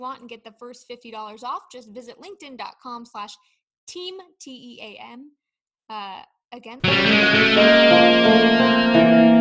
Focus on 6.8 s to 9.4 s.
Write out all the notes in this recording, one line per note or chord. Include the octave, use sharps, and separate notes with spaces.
F#3
G3 C#4
A3
G#3
F#4
A3
G#3 A#3
F3
A3
C4
E3